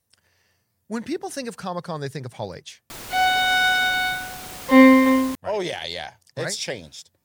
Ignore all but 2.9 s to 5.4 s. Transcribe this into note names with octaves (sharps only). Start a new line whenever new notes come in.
F#5
C4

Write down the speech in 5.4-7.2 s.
oh yeah, yeah. It's changed.